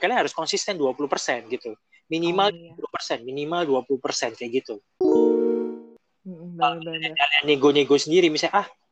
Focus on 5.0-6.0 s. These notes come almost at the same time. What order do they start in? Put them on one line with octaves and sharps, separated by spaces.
F#4 D#4 A4 A#4 A#3